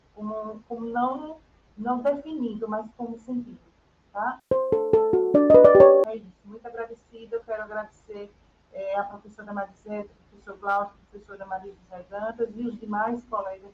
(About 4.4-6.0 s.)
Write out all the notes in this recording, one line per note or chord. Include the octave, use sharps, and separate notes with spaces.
C5
A4
A4
F#4
D4 D5
B4 D#5
D5
G4
C#5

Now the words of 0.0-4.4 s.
como, como não não definido, mas como sentido, tá?